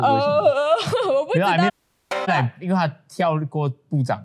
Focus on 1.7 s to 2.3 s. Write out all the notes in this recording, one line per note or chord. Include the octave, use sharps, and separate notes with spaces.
C3 G3 C4